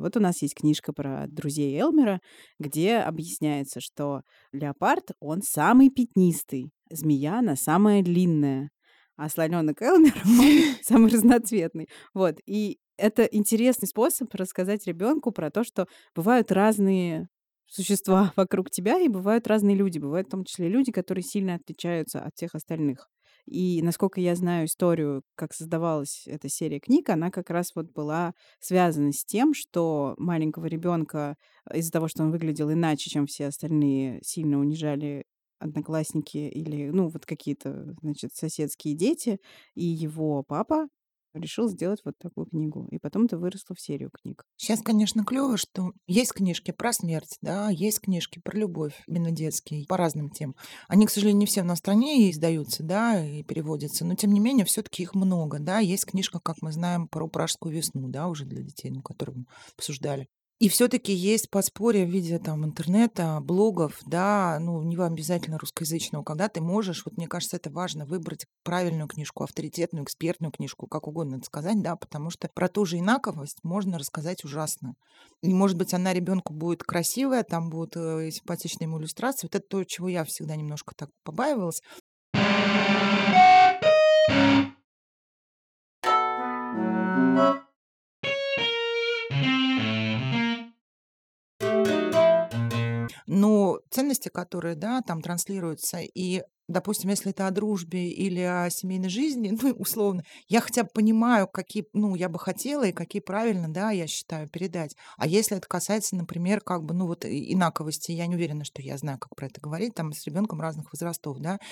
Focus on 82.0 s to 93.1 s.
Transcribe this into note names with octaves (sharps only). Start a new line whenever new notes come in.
G3 G#3
G4 F#5
D#5
G#2 C#4
B2 A4
B3
A2 F#3
C3
C#4 E5 B5
C#5
A#4
C#3
C4
A2
C3
A#3
A3 G4
F#3 D#4
F3 E4
A#2
A#2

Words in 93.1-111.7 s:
Но ценности, которые, да, там транслируются, и допустим, если это о дружбе или о семейной жизни, ну, условно, я хотя бы понимаю, какие, ну, я бы хотела и какие правильно, да, я считаю, передать. А если это касается, например, как бы, ну, вот инаковости, я не уверена, что я знаю, как про это говорить, там, с ребенком разных возрастов, да.